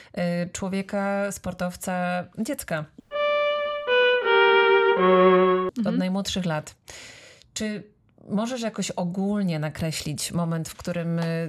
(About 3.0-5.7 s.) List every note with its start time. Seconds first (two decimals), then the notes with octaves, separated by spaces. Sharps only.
3.14 D5
3.88 B4
4.24 G4 A#4
4.95 F#3 C#5